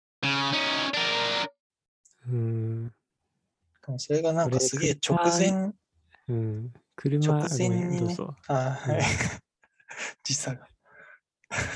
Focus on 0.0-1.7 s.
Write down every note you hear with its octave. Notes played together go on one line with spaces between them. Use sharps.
C#3
C#4 D#4
D4 A#4